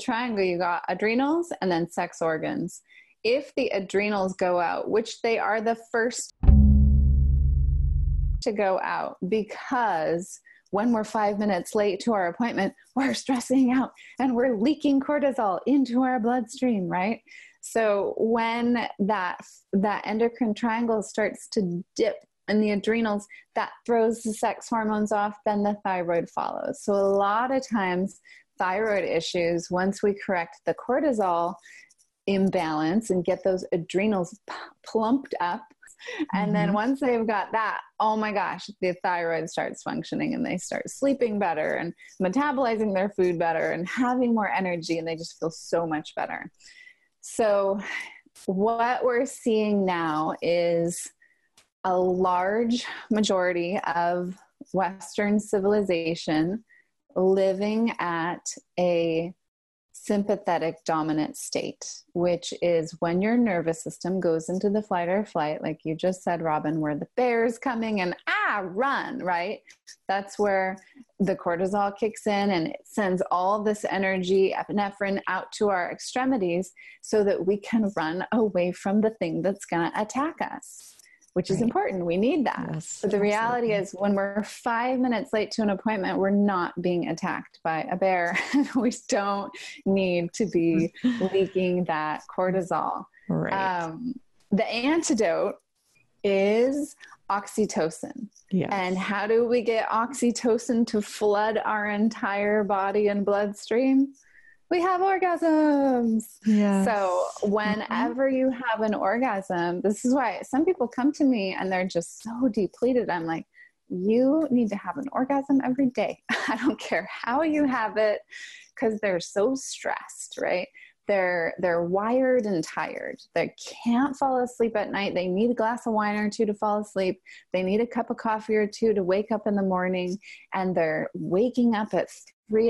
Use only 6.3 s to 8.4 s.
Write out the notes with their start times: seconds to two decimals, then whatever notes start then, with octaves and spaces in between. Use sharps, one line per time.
6.43 F1 C#2